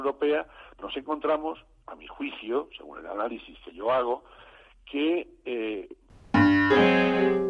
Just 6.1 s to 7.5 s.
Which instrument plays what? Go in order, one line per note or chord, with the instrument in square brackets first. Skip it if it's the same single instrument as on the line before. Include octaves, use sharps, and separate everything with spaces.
[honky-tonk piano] G2
[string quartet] F#3 G#3 C4 [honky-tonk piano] G#4
[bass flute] G4